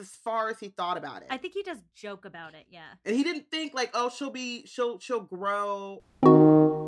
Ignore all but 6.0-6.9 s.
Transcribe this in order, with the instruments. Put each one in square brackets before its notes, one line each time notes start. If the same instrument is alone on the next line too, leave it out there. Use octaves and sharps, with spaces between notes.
[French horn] D#3 [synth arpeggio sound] C4 F#4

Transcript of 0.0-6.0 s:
as far as he thought about it. I think he does joke about it, yeah. And he didn't think like, oh, she'll be she'll she'll grow